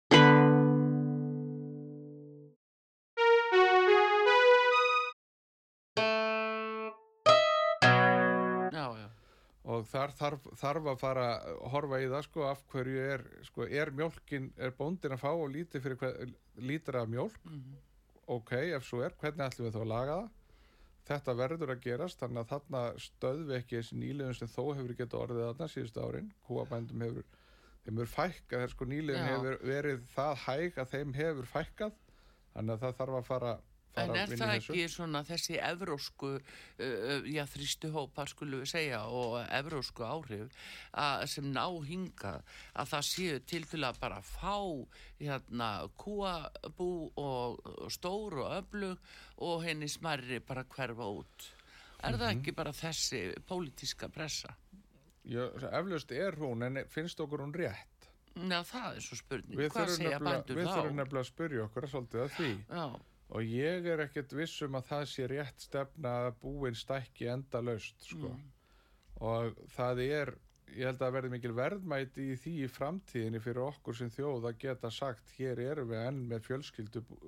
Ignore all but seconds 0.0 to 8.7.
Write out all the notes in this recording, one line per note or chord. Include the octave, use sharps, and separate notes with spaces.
D3 B3 B4
A#4
F#4
G#4
B4
D#6
A3
D#5 E5
B2 F#3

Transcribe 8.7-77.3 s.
Já, já, og þar þarf, þarf að fara að horfa í það sko af hverju er, sko, er mjölkin, er bóndin að fá og lítið fyrir hver, lítra mjölk mhm, ok, ef svo er, hvernig ætlum við þá að laga það? Þetta verður að gerast þannig að þarna stöðvi ekki þessi nýliðun sem þó hefur getað orðið þarna síðustu árin. Kúabændum hefur þeim hefur fækkað, sko nýliðun hefur verið það hæg að þeim hefur fækkað. Þannig að það þarf að fara, En er það ekki svona þessi evrósku, uh, já þrýstu hópar skulum við segja og evrósku áhrif að, sem ná hinga að það séu til til að bara fá hérna kúabú og, og stór og öflug og henni smerri bara hverfa út. Er Mhm. það ekki bara þessi pólitíska pressa? Já, eflaust er hún en finnst okkur hún rétt Já, það er svo spurning. við Hvað segja bændur við þá? þurfum nefnilega að spyrja okkur svolítið að því Já, og ég er ekkert viss um að það sé rétt stefna að búin stækki enda laust sko. og það er ég held að verði mikil verðmæti í því í framtíðinni fyrir okkur sem þjóð að geta sagt hér erum við enn með fjölskyldu